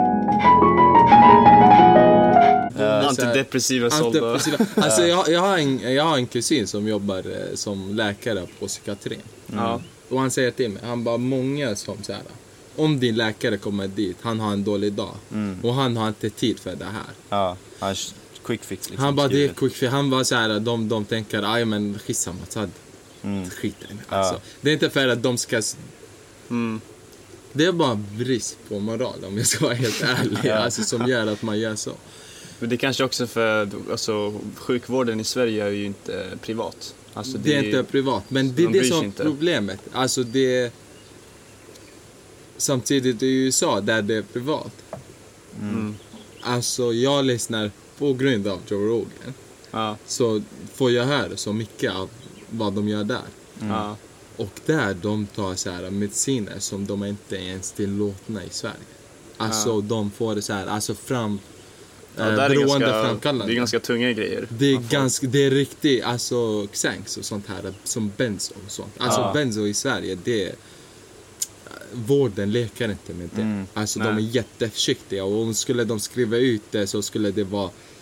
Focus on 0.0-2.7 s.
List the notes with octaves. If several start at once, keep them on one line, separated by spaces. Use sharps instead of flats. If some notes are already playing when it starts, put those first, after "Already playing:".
Already playing: G#1 F#3 B3 D#4 F#5 G#5
G#2
F1 G#5
F2 B5
F3 C#6
F1 B5
B1 A#5
A#2 G#5
B5
G#3 A#5
B1 G#5
G#2 F#5
G#5
F3 F#5
B3 D#5
G#2
G#3 F#5
F5
F#5